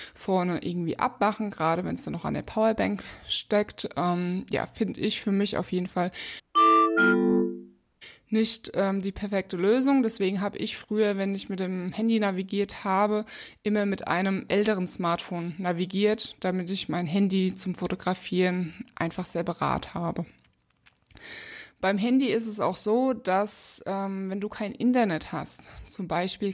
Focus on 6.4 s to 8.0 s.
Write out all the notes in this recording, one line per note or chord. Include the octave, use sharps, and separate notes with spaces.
E4 A4 E5 D6
G3 B3 F4 A4 F6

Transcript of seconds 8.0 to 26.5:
nicht ähm, die perfekte Lösung. Deswegen habe ich früher, wenn ich mit dem Handy navigiert habe, immer mit einem älteren Smartphone navigiert, damit ich mein Handy zum Fotografieren einfach separat habe. Beim Handy ist es auch so, dass ähm, wenn du kein Internet hast, zum Beispiel